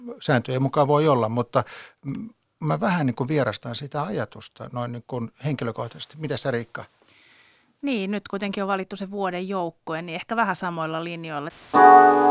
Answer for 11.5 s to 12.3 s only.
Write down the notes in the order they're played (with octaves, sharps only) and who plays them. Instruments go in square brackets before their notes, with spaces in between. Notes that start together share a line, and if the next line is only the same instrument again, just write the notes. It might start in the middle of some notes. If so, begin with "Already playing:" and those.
[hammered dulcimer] D3 B3 F#4 G#4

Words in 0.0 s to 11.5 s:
sääntöjen mukaan voi olla, mutta mä vähän niin kuin vierastan sitä ajatusta noin niin kuin henkilökohtaisesti. Mitä sä Riikka? Niin, nyt kuitenkin on valittu se vuoden joukkue, niin ehkä vähän samoilla linjoilla.